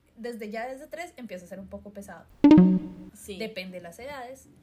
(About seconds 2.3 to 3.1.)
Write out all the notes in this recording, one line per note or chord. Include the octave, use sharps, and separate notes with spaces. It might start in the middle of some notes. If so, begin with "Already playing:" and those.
D4
D#4
F#3